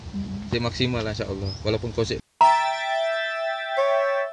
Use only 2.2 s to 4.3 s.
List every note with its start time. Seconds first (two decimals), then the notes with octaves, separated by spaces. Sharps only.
2.41 E5 G5 A#5 A6
3.78 C#5